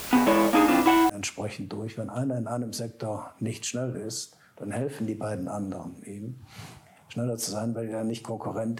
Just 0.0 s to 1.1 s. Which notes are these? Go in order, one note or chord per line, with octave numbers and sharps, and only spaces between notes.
C#3 B3
E3 G#3 E4 A4 C#5 D5
A#3 D4 D#4 G#4
D2 D#3 E3 C4 D4 F4
E4 F#5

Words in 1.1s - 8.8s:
entsprechend durch. Wenn einer in einem Sektor nicht schnell ist, dann helfen die beiden anderen ihm schneller zu sein, weil er nicht Konkurrent